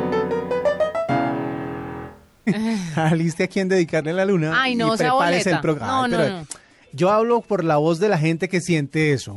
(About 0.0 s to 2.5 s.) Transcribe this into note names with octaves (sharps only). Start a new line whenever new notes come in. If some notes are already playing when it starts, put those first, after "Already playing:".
Already playing: F2 D3 F#3 B3
A4
A#4
B4
D5
D#5
E5
E1 E2 C#3 E3 F5